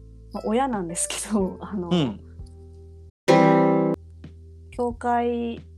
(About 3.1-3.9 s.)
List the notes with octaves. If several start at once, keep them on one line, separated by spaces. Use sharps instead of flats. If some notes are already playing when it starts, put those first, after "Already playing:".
E3 G3 C4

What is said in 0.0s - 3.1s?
まあ、親なんですけどあの、うん